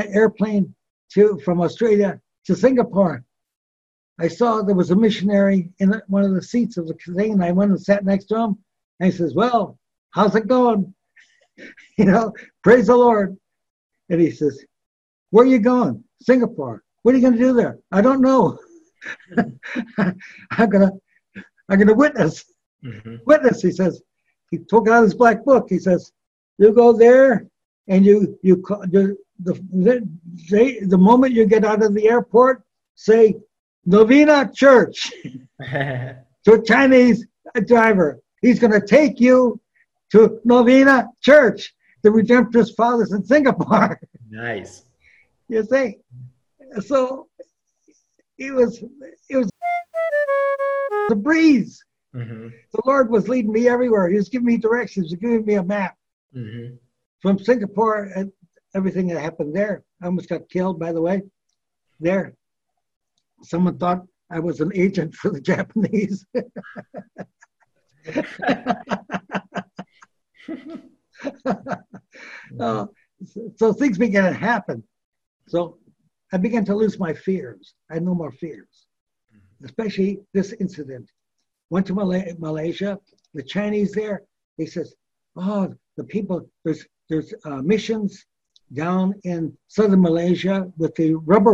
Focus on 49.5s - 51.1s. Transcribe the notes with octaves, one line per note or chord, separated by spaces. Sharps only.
F5
E5
D5
C#5
C#5
G#4